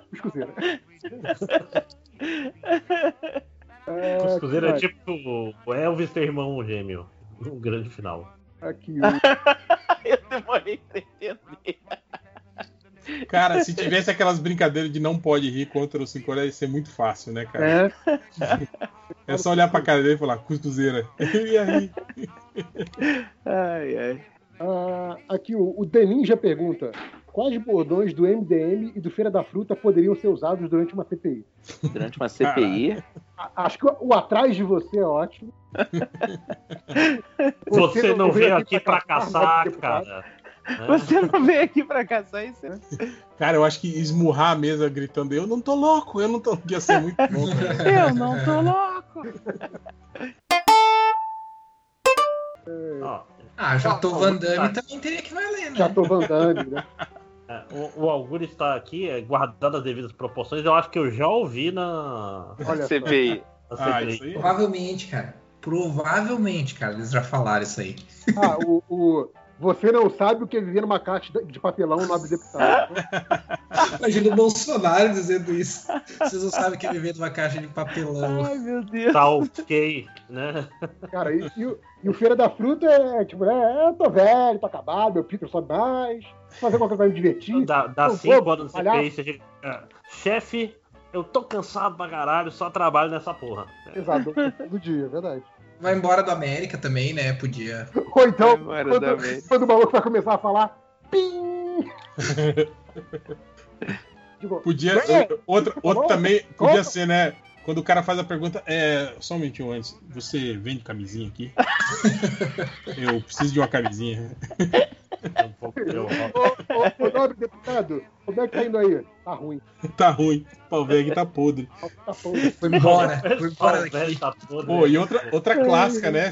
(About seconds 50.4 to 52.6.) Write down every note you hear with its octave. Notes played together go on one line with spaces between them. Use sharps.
F4
A4
C5
D5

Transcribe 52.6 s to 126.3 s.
Ah, já tô Ó, Van Damme tá. também teria que valer, né? Já tô Van Damme, né? É, o, o Augusto está aqui, é, guardado as devidas proporções. Eu acho que eu já ouvi na. Olha. CPI. na Ah, CPI. isso aí. Provavelmente, cara. Provavelmente, cara, eles já falaram isso aí. Ah, o, o- você não sabe o que é viver numa caixa de papelão no deputado. Imagina o Bolsonaro dizendo isso. Vocês não sabem que é viver numa caixa de papelão. Ai, meu Deus. Tá ok, né? Cara, e, e o, e o Feira da Fruta é tipo, é, eu tô velho, tô acabado, meu Peter sobe mais, fazer qualquer coisa me divertir. Dá, dá Eu cinco chega. é, Chefe, eu tô cansado pra caralho, só trabalho nessa porra. Exato, todo dia, é verdade. Vai embora do América também, né? Podia. Ou então, quando, quando o maluco vai começar a falar, pim! Tipo, Podia. É. Outro, outro também podia Como? ser, né? Quando o cara faz a pergunta, é. Só um minutinho antes, você vende camisinha aqui? Eu preciso de uma camisinha. Eu- ô, ô, ô, nobre deputado, como é que tá indo aí? Tá ruim. Tá ruim. O pau velho aqui tá podre. Tá podre. Foi embora. Foi embora o daqui. velho tá todo- Pô, e outra, outra clássica, né?